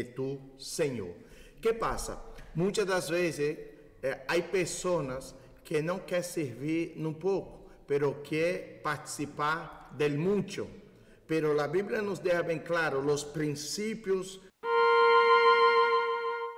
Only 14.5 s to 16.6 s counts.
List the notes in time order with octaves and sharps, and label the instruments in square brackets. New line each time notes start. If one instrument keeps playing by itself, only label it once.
[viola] A#4 C6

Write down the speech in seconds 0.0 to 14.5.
tu Senhor. que passa? Muitas das vezes eh, há pessoas que não quer servir num pouco, pero quer participar del mucho. Pero la Biblia nos deja bien claro los principios